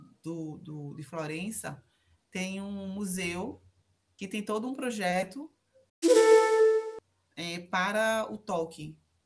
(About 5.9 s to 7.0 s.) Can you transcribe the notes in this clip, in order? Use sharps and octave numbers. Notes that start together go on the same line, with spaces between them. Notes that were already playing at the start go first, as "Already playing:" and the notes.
E4
B4
A4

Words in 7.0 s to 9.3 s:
é, para o toque,